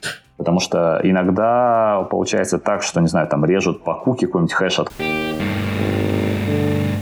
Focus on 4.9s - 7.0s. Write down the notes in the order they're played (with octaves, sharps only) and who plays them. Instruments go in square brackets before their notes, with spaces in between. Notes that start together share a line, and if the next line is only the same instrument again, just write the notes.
[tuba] D#2 [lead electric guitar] G4
[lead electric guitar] G2 A3
[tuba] G#1
D3